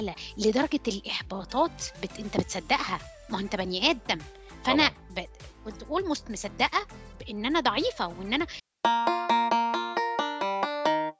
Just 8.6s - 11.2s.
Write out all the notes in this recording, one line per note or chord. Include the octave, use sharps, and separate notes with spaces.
A#3
F4
A#3
A#3
F4
A#4
D4
G3
D4
D#3